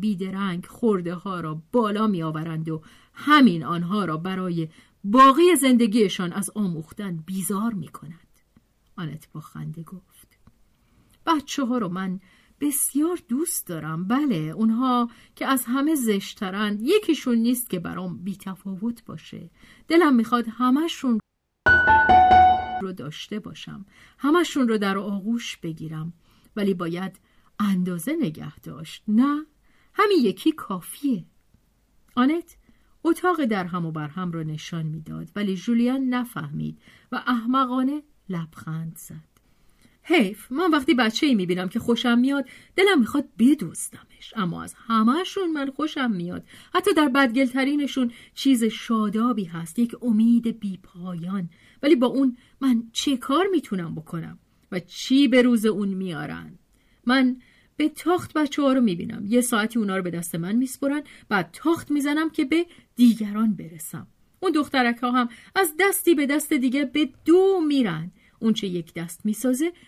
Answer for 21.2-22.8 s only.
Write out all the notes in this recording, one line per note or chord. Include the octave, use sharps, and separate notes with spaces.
F#6
A5
F#5
F#5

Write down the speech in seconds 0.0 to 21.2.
بیدرنگ خورده ها را بالا می آورند و همین آنها را برای باقی زندگیشان از آموختن بیزار می کند. آنت با خنده گفت بچه ها رو من بسیار دوست دارم. بله اونها که از همه زشترند یکیشون نیست که برام بیتفاوت باشه. دلم می‌خواد همشون